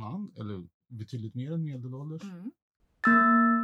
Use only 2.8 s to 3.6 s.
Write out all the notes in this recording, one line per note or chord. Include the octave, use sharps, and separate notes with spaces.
A#3 E6 A6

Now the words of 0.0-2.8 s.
man, eller betydligt mer än medelålders. Mm.